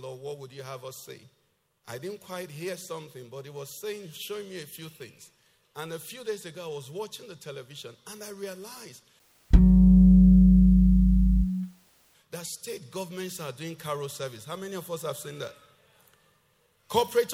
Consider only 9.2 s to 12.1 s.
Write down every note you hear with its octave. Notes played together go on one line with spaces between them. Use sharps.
G#1 F#3